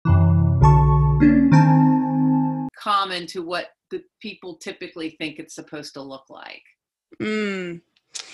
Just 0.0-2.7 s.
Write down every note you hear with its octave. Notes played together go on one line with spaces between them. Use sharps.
F#2 C3 E3
B1 D3 A5 C#6
A#3 C#4 D4
D#3 C4 G#5 A5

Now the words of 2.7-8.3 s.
common to what the people typically think it's supposed to look like? Mm,